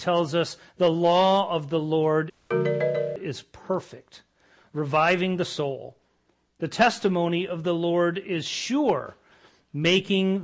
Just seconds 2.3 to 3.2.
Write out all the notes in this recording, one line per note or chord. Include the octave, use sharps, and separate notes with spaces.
D3 F3 G#3 F#4 A#4
A#4 D5
B4 D#5
A#4 D5